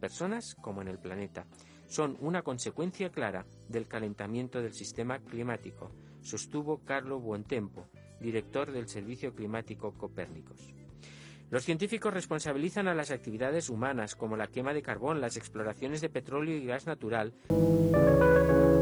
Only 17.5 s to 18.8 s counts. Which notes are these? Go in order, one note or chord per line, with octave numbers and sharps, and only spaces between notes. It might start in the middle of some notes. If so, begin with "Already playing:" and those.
Already playing: G#1 G#2 E3
D2 C#3 E3 D5
C#5
B4
C#5
D2 C#3 E3 C#5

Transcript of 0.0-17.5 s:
personas como en el planeta. Son una consecuencia clara del calentamiento del sistema climático, sostuvo Carlo Buontempo, director del Servicio Climático Copérnicos. Los científicos responsabilizan a las actividades humanas, como la quema de carbón, las exploraciones de petróleo y gas natural,